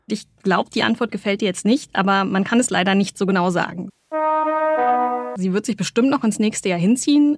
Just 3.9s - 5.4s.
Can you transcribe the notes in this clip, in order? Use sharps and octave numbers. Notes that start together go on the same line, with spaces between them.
D#4
D#4
B3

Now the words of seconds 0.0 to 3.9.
Ich glaube, die Antwort gefällt dir jetzt nicht, aber man kann es leider nicht so genau sagen.